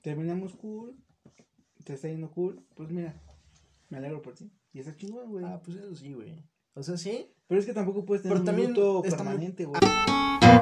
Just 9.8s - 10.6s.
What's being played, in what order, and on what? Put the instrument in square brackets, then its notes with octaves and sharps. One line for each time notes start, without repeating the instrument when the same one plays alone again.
[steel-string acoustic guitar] G4 A4
C#4
F2 A#2 A#3 B3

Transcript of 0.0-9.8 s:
terminamos cool, te está yendo cool, pues mira, me alegro por ti. Y está chingón, güey. Ah, pues eso sí, güey. O sea, sí. Pero es que tampoco puedes tener Pero un muy- permanente, güey.